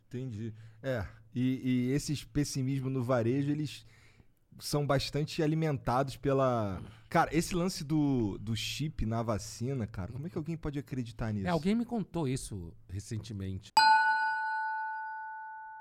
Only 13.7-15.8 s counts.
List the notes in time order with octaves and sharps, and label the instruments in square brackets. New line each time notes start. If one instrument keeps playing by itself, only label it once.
[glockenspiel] A5 F#6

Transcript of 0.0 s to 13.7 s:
Entendi. É, e, e esses pessimismos no varejo, eles são bastante alimentados pela. Cara, esse lance do, do chip na vacina, cara, como é que alguém pode acreditar nisso? É, alguém me contou isso recentemente.